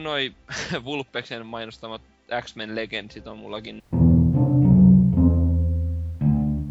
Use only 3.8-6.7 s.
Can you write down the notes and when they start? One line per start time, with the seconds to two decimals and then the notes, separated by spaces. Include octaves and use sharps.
3.93 G1 E2 B2 E3
4.33 C3 C4 D4
4.62 F#1 C#2 C3 F#3
5.13 E2 C4
6.21 D2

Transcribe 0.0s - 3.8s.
noi Vulpeksen mainostamat X-Men Legendsit on mullakin